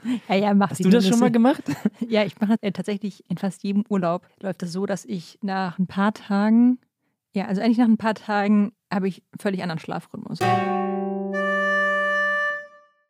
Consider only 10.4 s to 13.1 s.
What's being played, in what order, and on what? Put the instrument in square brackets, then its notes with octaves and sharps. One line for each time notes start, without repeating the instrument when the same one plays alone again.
[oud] G3 F#4
[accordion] D5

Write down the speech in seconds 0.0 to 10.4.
Ja, ja, mach Hast du das schon mal gemacht? Ja, ich mache das äh, tatsächlich in fast jedem Urlaub. Läuft das so, dass ich nach ein paar Tagen, ja, also eigentlich nach ein paar Tagen habe ich völlig anderen Schlafrhythmus.